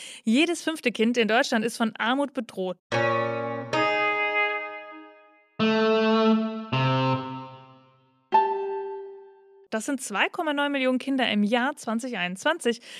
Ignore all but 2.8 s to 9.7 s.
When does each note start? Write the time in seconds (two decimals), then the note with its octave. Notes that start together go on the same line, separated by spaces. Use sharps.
2.92 A#2 C#4
3.73 D#4 G#4
5.60 A3
6.73 C3
8.32 G4 A5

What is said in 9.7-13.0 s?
Das sind 2,9 Millionen Kinder im Jahr 2021.